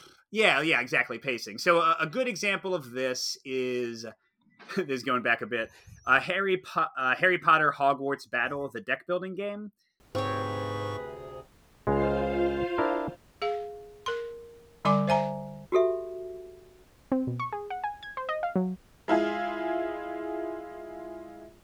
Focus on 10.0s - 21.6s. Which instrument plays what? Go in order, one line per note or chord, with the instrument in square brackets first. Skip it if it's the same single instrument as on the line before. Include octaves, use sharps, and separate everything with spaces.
[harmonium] D2 C3 G#4 [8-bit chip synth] G#2 C#6 [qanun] C4 C#5 [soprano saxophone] B4
[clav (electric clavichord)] C#2 G#3 [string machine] F4 C5 F5
[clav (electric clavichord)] D4 E4 A#4
[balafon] G#4 F5
A#4 C6
D3 G3 D5 G#5 C6 D6
C5 E5 G#5 A#5
[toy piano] F#4 G4 A4 E5
[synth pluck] C4
B2
C#6
G#4
F#5
G#5
G#6
C5
D#5
F5
F#3
[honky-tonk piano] G#3 E4 F4 G#4